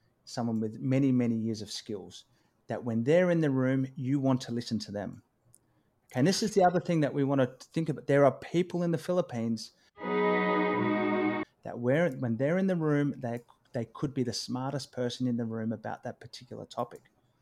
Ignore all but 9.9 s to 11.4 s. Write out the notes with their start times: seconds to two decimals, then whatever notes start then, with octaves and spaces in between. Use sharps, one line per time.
10.02 F#3 B3 D#4 G#4 B4
10.78 B2 G#3 D#4 F#4